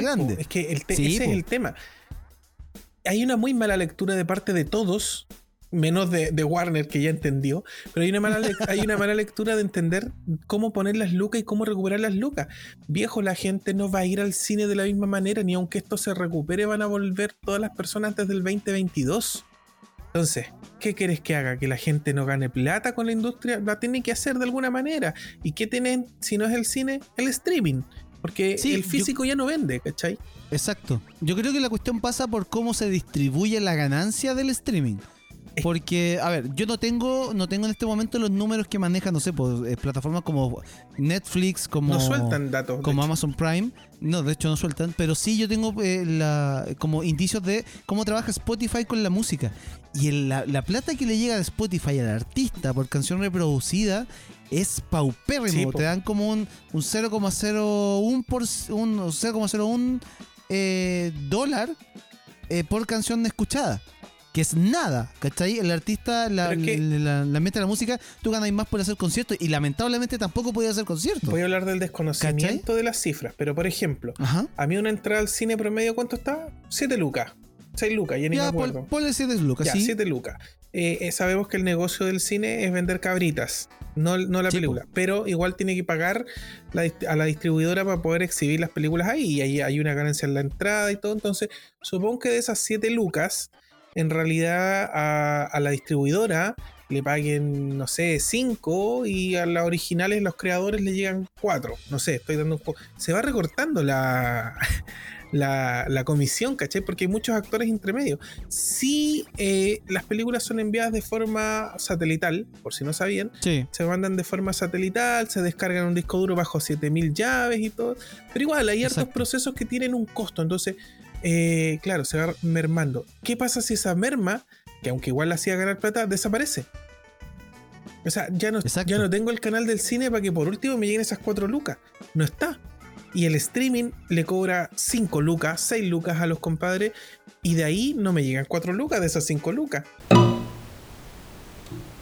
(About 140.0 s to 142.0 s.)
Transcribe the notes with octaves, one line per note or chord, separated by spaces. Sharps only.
A#1 B5